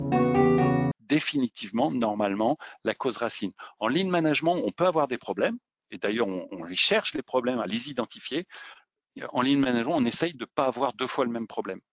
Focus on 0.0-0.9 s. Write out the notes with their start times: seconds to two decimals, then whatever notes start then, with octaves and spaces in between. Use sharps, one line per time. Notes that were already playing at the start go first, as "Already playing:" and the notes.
Already playing: E2 C#3 E3
0.12 B3 F#4
0.34 E2 G4
0.58 C#3 F#4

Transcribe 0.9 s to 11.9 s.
définitivement, normalement, la cause racine. En ligne management, on peut avoir des problèmes, et d'ailleurs, on, les cherche les problèmes, à les identifier. En ligne management, on essaye de ne pas avoir deux fois le même problème.